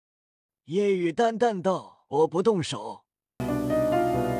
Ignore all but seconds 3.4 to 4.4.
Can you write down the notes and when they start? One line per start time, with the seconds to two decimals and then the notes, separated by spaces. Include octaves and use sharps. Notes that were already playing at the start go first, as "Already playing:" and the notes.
Already playing: C2 B2 B3
3.48 D4 D5
3.70 D#4 D#5
3.92 F4 F5
4.14 C2 B2 B3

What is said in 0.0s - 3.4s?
夜雨淡淡道：“我不动手，